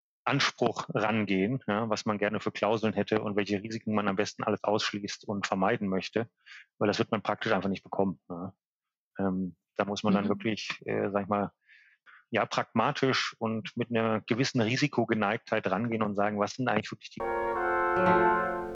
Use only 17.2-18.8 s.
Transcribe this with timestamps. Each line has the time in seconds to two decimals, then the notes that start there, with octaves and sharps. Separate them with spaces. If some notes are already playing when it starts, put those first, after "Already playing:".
Already playing: A3 C4 F4 A#4 C#5
17.53 F4 A4 C5 F#5
17.96 F#3
18.06 F3 A3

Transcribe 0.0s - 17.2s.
Anspruch rangehen, ja, was man gerne für Klauseln hätte und welche Risiken man am besten alles ausschließt und vermeiden möchte, weil das wird man praktisch einfach nicht bekommen. Ja. Ähm, da muss man dann mhm. wirklich, äh, sag ich mal, ja, pragmatisch und mit einer gewissen Risikogeneigtheit rangehen und sagen, was sind eigentlich wirklich die